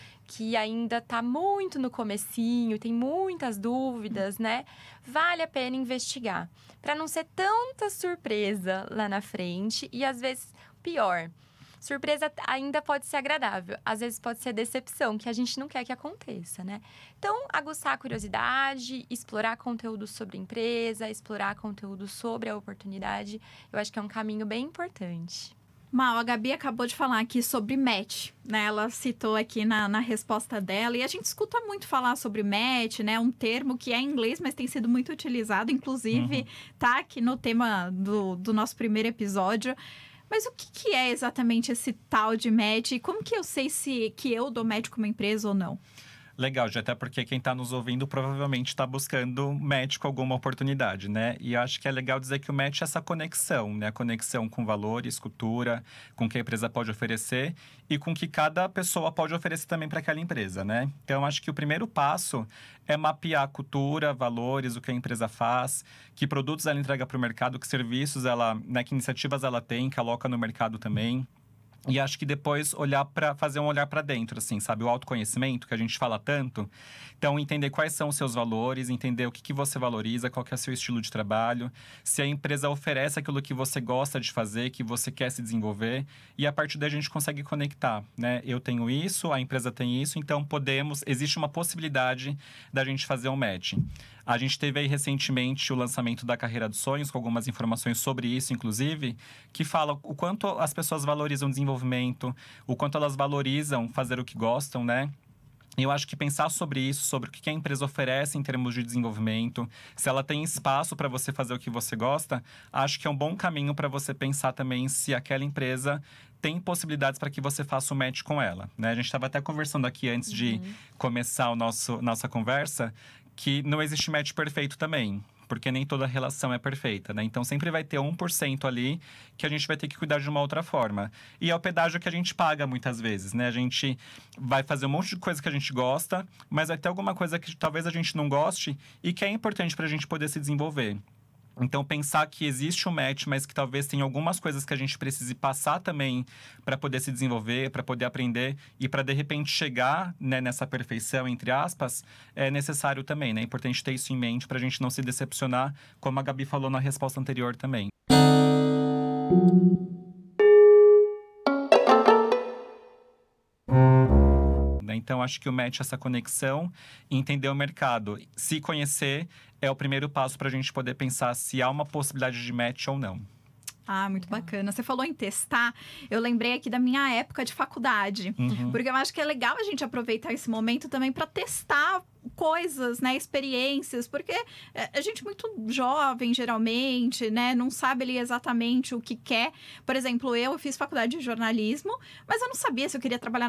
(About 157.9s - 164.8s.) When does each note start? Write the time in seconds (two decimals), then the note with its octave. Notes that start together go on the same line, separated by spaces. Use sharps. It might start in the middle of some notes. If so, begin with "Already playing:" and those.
158.10 D3 C4 D4 D#4
159.30 F3 F#3
160.40 G#4
161.46 C#4
161.72 B4 C#5 E5
161.87 A#3 C4 A4
162.06 A#3 A4 A#4
162.32 B4
163.70 C3
164.08 C#2